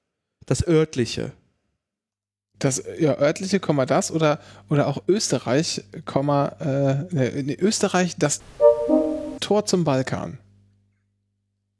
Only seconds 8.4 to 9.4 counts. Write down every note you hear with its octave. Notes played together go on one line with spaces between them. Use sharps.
A#4 D5
C4 D#4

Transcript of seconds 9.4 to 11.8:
Tor zum Balkan.